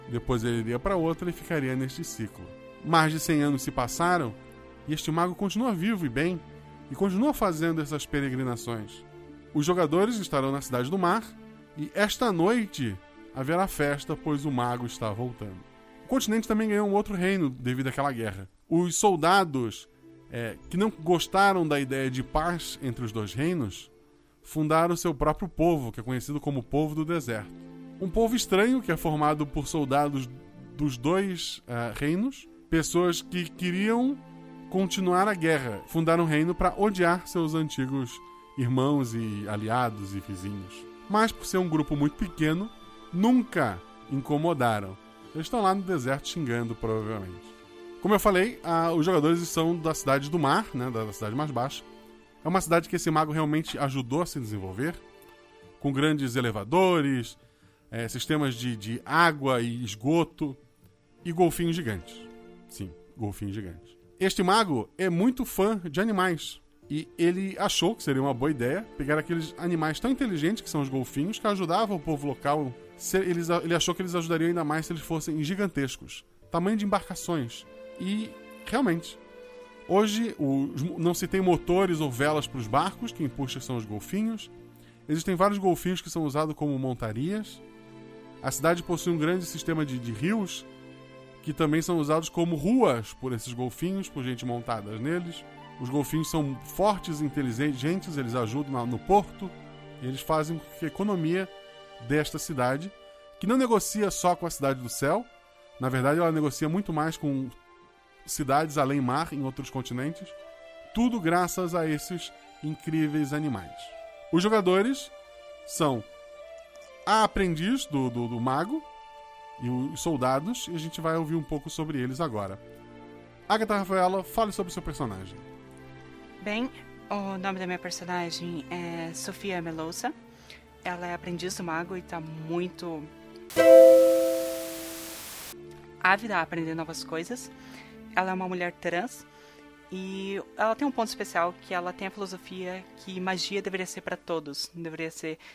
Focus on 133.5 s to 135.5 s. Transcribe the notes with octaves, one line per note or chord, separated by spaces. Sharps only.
E4 C5 E5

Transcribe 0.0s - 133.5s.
Depois ele iria para outra e ficaria neste ciclo. Mais de 100 anos se passaram e este mago continua vivo e bem e continua fazendo essas peregrinações. Os jogadores estarão na Cidade do Mar e esta noite haverá festa, pois o mago está voltando. O continente também ganhou um outro reino devido àquela guerra. Os soldados é, que não gostaram da ideia de paz entre os dois reinos fundaram seu próprio povo, que é conhecido como Povo do Deserto. Um povo estranho que é formado por soldados dos dois uh, reinos, pessoas que queriam continuar a guerra, fundaram um reino para odiar seus antigos irmãos e aliados e vizinhos. Mas por ser um grupo muito pequeno, nunca incomodaram. Eles estão lá no deserto xingando, provavelmente. Como eu falei, a, os jogadores são da cidade do mar, né, da cidade mais baixa. É uma cidade que esse mago realmente ajudou a se desenvolver, com grandes elevadores, é, sistemas de, de água e esgoto e golfinhos gigantes. Sim, golfinhos gigantes. Este mago é muito fã de animais. E ele achou que seria uma boa ideia pegar aqueles animais tão inteligentes que são os golfinhos, que ajudavam o povo local. Ele achou que eles ajudariam ainda mais se eles fossem gigantescos. tamanho de embarcações. E, realmente, hoje não se tem motores ou velas para os barcos, quem puxa são os golfinhos. Existem vários golfinhos que são usados como montarias. A cidade possui um grande sistema de rios que também são usados como ruas por esses golfinhos, por gente montada neles. Os golfinhos são fortes e inteligentes, eles ajudam no porto, e eles fazem com que a economia desta cidade, que não negocia só com a cidade do céu, na verdade ela negocia muito mais com cidades além mar em outros continentes, tudo graças a esses incríveis animais. Os jogadores são a aprendiz do, do, do mago e os soldados, e a gente vai ouvir um pouco sobre eles agora. Agatha Rafaela, fale sobre seu personagem. Bem, o nome da minha personagem é Sofia Melosa. Ela é aprendiz do mago e está muito